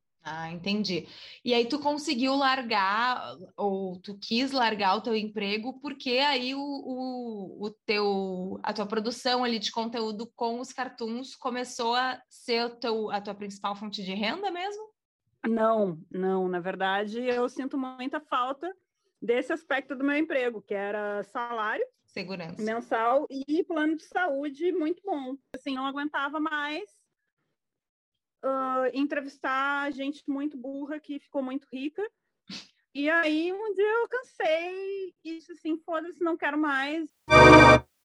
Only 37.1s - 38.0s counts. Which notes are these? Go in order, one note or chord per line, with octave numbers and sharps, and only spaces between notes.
D2 B2 D#4 D6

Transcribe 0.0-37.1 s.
Ah, entendi. E aí tu conseguiu largar, ou tu quis largar o teu emprego, porque aí o, o, o teu, a tua produção ali de conteúdo com os cartoons começou a ser o teu, a tua principal fonte de renda mesmo? Não, não. Na verdade, eu sinto muita falta desse aspecto do meu emprego, que era salário Segurança. mensal e plano de saúde muito bom. Assim, não aguentava mais ah, entrevistar gente muito burra que ficou muito rica. E aí, um dia eu cansei e disse assim, foda-se, não quero mais.